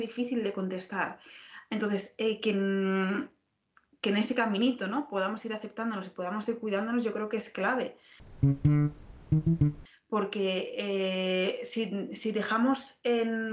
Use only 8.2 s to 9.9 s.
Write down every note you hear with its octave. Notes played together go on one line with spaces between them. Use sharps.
C#3
D3
D#3
E3
D3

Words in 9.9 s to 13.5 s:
Porque eh, si, dejamos en